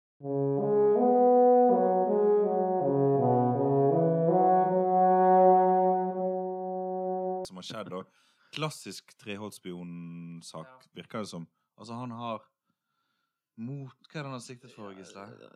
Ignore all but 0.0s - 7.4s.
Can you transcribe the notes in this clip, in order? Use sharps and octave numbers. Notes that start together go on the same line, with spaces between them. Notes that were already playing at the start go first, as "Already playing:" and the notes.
C#3
G#3
B3
F#3
G#3
F#3
C#3
B2
C#3
E3
F#3
F#3
F#3